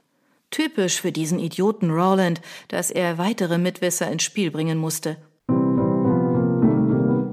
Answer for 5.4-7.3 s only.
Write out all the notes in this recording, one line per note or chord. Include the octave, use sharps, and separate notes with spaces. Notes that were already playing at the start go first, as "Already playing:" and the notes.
C3 E3 G3 C4
C3 E3 G3 C4
C3 F3 B3
C3 F3 A#3
C3 D#3 G3 A3
A#3
A3
C3 D#3 G3 A#3
A#3
B3